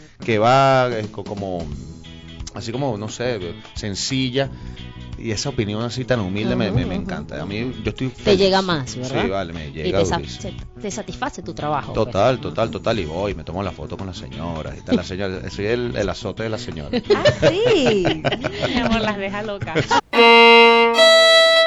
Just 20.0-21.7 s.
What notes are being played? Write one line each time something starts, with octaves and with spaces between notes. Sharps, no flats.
A#3
E5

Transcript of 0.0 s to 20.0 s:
que va como, así como, no sé, sencilla, y esa opinión así tan humilde me, me, encanta. A mí yo estoy Te llega más, ¿verdad? Sí, vale, me llega. Y te, satisface tu trabajo. Pues. Total, total, total. Y voy, me tomo la foto con la señora. Y está la señora, soy el, el azote de la señora. Ah, sí. Mi amor, las deja locas.